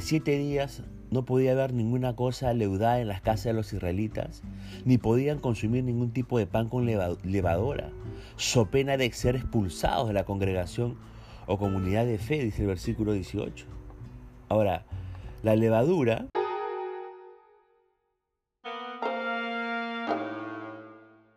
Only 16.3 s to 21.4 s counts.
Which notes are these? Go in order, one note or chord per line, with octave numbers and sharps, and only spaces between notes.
F#4 G#4 A#4 G5 A5 D#6
A#3 B3
A#3 C5 F5 A#5
A2 D#4 G4 F5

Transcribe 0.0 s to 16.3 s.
siete días no podía haber ninguna cosa leudada en las casas de los israelitas, ni podían consumir ningún tipo de pan con levadura, so pena de ser expulsados de la congregación o comunidad de fe, dice el versículo 18. Ahora, la levadura,